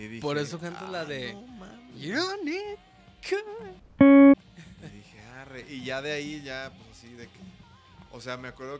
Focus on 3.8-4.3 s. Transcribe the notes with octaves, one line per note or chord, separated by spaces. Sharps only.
C#4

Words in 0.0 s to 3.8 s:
dije, Por eso cantas la "Ah, de- no mames". You need